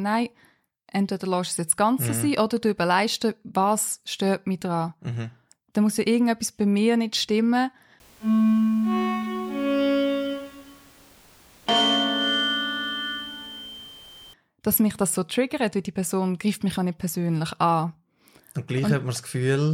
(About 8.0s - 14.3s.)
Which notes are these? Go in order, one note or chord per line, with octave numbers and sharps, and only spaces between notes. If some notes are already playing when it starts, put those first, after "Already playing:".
A3
F#4
C#4
A3 A#3 C#4 D4 G7